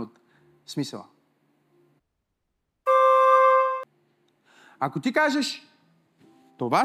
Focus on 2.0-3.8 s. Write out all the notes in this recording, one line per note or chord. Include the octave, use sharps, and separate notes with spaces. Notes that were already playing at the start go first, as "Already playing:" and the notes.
C5 D6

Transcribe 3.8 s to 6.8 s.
Ако ти кажеш, това